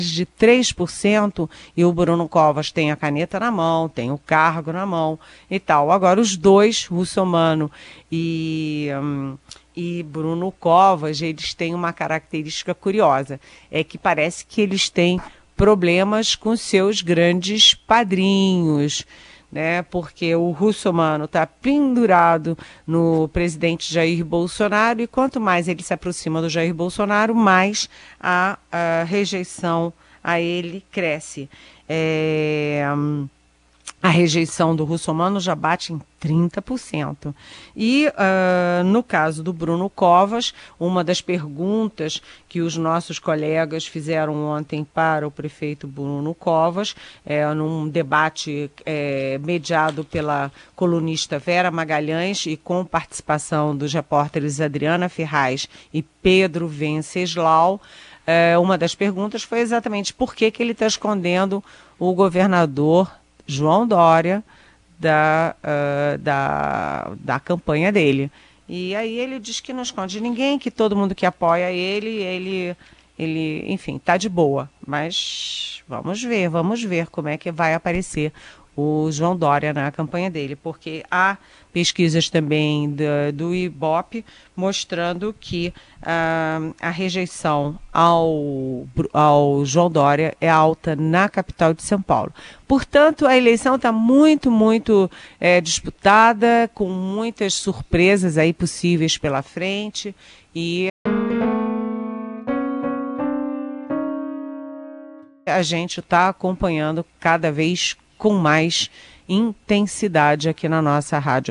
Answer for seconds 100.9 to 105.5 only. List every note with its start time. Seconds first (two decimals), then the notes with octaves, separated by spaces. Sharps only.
101.05 G#3 A#3
101.30 A#3
101.41 A3 B3
102.47 B3 C#4
102.83 B3 C#4
103.18 C4 D4
103.90 C#4 D#4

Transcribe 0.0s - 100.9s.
de 3%, e o Bruno Covas tem a caneta na mão, tem o cargo na mão e tal. Agora, os dois, russomano e. Um, e Bruno Covas, eles têm uma característica curiosa, é que parece que eles têm problemas com seus grandes padrinhos, né? Porque o russomano está pendurado no presidente Jair Bolsonaro e quanto mais ele se aproxima do Jair Bolsonaro, mais a, a rejeição a ele cresce. É, a rejeição do russomano já bate em 30%. E uh, no caso do Bruno Covas, uma das perguntas que os nossos colegas fizeram ontem para o prefeito Bruno Covas, é, num debate é, mediado pela colunista Vera Magalhães e com participação dos repórteres Adriana Ferraz e Pedro Venceslau, é, uma das perguntas foi exatamente por que, que ele está escondendo o governador João Dória da, uh, da, da campanha dele. E aí ele diz que não esconde ninguém, que todo mundo que apoia ele, ele, ele, enfim, tá de boa. Mas vamos ver, vamos ver como é que vai aparecer o João Dória na campanha dele, porque há pesquisas também do, IBOP mostrando que uh, a rejeição ao, ao João Dória é alta na capital de São Paulo. Portanto, a eleição está muito, muito é, disputada, com muitas surpresas aí possíveis pela frente, e